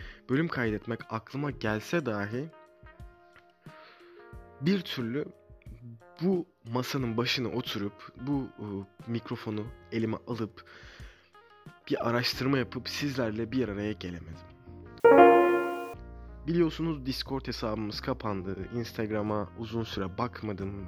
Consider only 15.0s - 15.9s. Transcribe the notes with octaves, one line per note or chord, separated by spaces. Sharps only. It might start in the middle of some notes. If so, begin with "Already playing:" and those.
A#4
C#4
F4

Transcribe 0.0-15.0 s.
Bölüm kaydetmek aklıma gelse dahi bir türlü bu masanın başına oturup bu e, mikrofonu elime alıp bir araştırma yapıp sizlerle bir araya gelemedim.